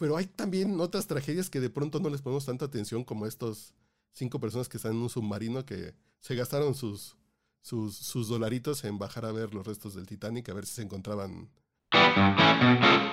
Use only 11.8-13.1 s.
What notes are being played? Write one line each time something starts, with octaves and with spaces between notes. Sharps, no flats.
E3 G3 B3
G2
E3 A3 C#4
B2
G#3 C#4 F4 A4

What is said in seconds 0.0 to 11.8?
pero hay también otras tragedias que de pronto no les ponemos tanta atención como estos cinco personas que están en un submarino que se gastaron sus, sus, sus dolaritos en bajar a ver los restos del Titanic, a ver si se encontraban